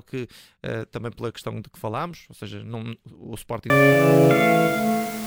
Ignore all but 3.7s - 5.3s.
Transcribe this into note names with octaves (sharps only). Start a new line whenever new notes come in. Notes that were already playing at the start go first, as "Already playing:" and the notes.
Already playing: C#3 D5
E3
A3 F5